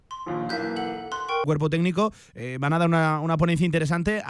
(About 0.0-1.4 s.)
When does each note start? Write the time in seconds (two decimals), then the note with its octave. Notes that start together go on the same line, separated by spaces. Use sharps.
0.11 C6
0.26 A#1 D#2 A#2
0.49 B1 E3 A#3 F#6 G6 B6
0.76 A4 F#5 F#7
1.12 C6 F#6
1.29 A#4 G5 C#6